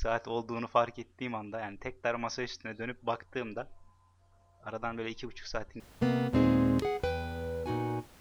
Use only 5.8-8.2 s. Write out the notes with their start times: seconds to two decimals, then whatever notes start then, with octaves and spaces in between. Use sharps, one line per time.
6.01 C3 A#3 B3
6.33 D#2 A#2 G#3 C4 D#4 G#4
6.82 G#4 F#5
7.03 E2 B4 G5
7.66 A#2 D#4 F#4 G#5